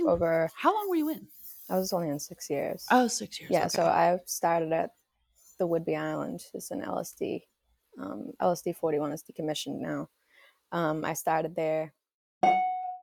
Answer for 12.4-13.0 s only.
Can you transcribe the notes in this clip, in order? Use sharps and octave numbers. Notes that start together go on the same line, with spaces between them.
F#5